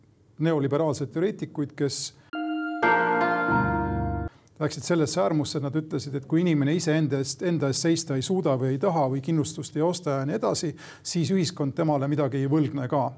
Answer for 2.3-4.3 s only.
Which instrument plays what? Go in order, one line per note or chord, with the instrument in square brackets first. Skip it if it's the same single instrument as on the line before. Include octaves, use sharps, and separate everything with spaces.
[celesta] D#4 [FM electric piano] F5 F6
[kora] F3 A#3 D4 [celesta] A5 G6 C7
[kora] F4
[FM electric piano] D2 G2 B2 [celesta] E4 F5 A#5